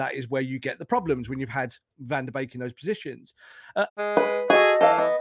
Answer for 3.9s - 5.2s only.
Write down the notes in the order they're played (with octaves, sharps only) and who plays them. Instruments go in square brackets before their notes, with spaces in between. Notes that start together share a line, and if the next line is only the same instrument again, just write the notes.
[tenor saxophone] G#3
[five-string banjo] B4
[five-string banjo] F#4 A4 [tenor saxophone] G#4 [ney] D#5
[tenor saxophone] E3 [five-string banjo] A4 F5
[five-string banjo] B3 [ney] D#5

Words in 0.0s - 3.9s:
that is where you get the problems when you've had van Beek in those positions. Uh,